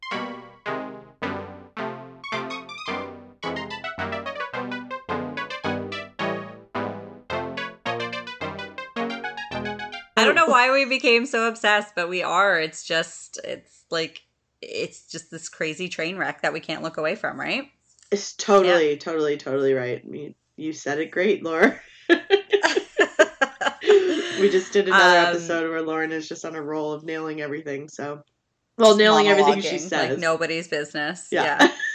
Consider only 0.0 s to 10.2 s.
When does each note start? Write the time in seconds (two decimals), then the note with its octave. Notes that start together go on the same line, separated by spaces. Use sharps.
0.02 C6
0.11 B2 G3 A#3 B5 C#6
0.66 C3 D#3 G#3
1.22 F#2 D3 G3 B3
1.77 C3 F3 A3
2.24 C#6
2.32 C3 F3 A3 C6 D6
2.50 C#6 D#6
2.69 D6
2.78 D#6
2.86 F#2 D#3 G3 B3 C6 D6
3.43 F2 C3 E3 G#3 B5 C#6
3.56 A#5 C6
3.70 A5 B5
3.84 E5 F#5
3.98 F#2 D#3 G3 A#3 E5 F#5
4.12 D5 E5
4.26 C#5 D#5
4.35 D5
4.40 B4 C#5
4.53 B2 G3 B3 C5
4.71 B4
4.91 C5
5.08 F#2 D3 F3 G#3 B3 C5
5.37 B4 C#5
5.50 C5 D5
5.64 G2 D#3 G3 B3 F#5 G#5
5.92 D5 E5
6.19 A2 E3 G3 C#5 D#5
6.75 G#2 E3 G3 B3
7.30 F2 C3 F3 A3 C5
7.57 B4 C#5
7.85 A#2 F3 A#3 C#5 D#5
8.00 C5 D5
8.12 C5 D5
8.27 B4
8.41 F#2 D#3 G3 C5
8.59 B4
8.78 C5
8.96 C#3 F#3 A#3 C#5 D#5
9.10 F5 G5
9.24 F#5 G#5
9.37 G#5 A#5
9.51 E2 B2 G#3 G5 A5
9.65 F#5 G#5
9.79 F#5 G#5
9.92 F5 G5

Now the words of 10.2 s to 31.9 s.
I don't know why we became so obsessed, but we are. It's just, it's like it's just this crazy train wreck that we can't look away from, right? It's totally, yeah. totally, totally right. I mean, you said it great, Laura. We just did another um, episode where Lauren is just on a roll of nailing everything. So, well, nailing everything she says, like nobody's business. Yeah,